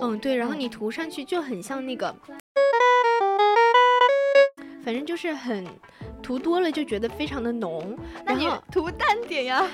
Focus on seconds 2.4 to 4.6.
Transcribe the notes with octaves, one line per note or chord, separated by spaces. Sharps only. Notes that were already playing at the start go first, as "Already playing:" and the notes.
C#5
A#4
B4
A#4
G4
G#4
A#4
B4
B4
C#5
C#5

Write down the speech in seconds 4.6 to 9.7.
反正就是很涂多了就觉得非常的浓。那你涂淡点呀？